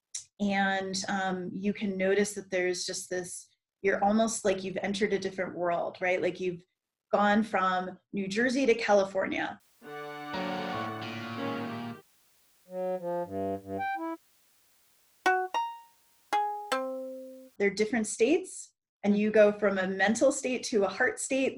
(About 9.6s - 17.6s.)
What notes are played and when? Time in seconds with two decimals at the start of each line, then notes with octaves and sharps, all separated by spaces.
9.85 D3 D5 F#5
10.34 F#3 A#3 C4
10.73 A2 C#6
11.03 A#2
11.37 D#3 G#3 C#4
11.66 G4
12.68 F#3
12.98 F3
13.24 G2
13.60 G2
13.79 G5
13.97 E4
15.26 F#4
15.54 A#5
16.33 G#4
16.72 C4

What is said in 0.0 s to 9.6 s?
And um, you can notice that there's just this, you're almost like you've entered a different world, right? Like you've gone from New Jersey to California.